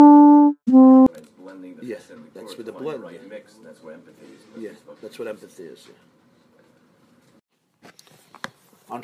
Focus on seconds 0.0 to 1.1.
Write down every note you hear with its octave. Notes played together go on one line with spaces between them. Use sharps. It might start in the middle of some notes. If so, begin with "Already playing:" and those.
Already playing: D4
A#3
C4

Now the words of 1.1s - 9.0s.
right? It's blending the Yeah, and the that's core with to the blend, right yeah. mix, and that's where empathy is. Yeah, that's what empathy is. Yeah. On